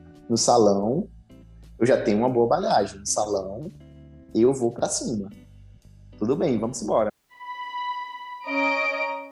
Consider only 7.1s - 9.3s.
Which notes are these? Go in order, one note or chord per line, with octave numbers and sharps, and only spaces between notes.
B5
C#4 D#5 A#5 D7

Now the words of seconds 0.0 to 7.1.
No salão, eu já tenho uma boa bagagem. No salão, eu vou para cima. Tudo bem, vamos embora.